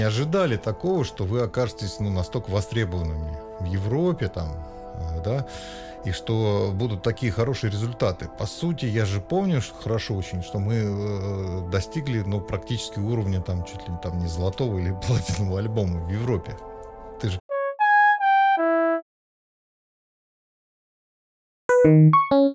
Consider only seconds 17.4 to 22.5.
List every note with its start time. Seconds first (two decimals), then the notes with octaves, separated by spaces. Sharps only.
17.50 C#5
17.80 G#5
18.20 G5
18.58 E4
21.69 B4
21.85 D#3
22.13 C#6
22.31 C#4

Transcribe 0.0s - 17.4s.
ожидали такого, что вы окажетесь ну, настолько востребованными в Европе, там, да, и что будут такие хорошие результаты. По сути, я же помню хорошо очень, что мы э, достигли ну, практически уровня там чуть ли там не золотого или платинового альбома в Европе. Ты же